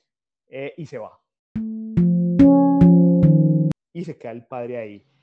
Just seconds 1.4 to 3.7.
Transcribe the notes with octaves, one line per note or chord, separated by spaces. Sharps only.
A3
F3
C#4
F3
D#3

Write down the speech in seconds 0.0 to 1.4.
eh, y se va.